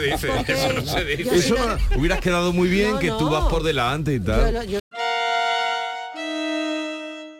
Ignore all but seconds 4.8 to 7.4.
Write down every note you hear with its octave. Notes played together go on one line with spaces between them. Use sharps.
A#4 F5 F#5
D#4 E5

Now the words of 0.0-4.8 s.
dice, Porque eso no se dice. Eso no- hubieras quedado muy bien No, que tú no. vas por delante y Yo tal. lo, yo